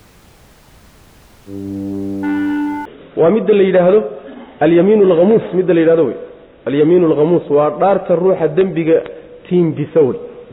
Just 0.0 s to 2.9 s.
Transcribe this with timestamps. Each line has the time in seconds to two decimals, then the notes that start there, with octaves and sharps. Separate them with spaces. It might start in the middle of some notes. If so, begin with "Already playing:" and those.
1.48 G2
2.23 D4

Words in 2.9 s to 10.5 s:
Waa midda la yidhaahdo alyamiin alkhamuus midda la yidhahdo wey alyamiin alkhamuus waa dhaarta ruuxa dembiga tiimbisa wey